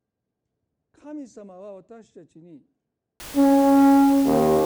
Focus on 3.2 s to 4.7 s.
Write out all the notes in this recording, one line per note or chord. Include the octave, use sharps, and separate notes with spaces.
C#4
D#2